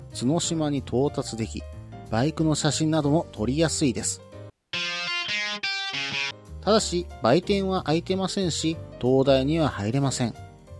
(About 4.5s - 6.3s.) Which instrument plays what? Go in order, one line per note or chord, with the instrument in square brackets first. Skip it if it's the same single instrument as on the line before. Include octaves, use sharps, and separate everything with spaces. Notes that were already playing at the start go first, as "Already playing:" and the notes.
[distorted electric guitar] F3
F4
G#3
G4
C#3
C#3